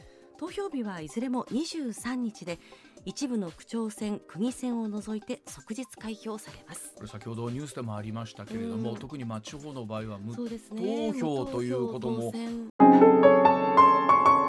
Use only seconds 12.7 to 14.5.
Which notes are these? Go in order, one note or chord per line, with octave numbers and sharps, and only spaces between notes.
C#2 C#3 F#3 C4 D#4 G#4
A4
C#5
A5
C6
C#6
C#6